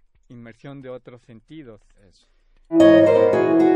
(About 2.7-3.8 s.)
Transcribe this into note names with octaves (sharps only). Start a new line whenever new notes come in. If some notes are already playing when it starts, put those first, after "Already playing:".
Already playing: E3
G#2 C#5 D#5
G3
A#4 C5
B3
E3 F#4 G#4
F#4 G#4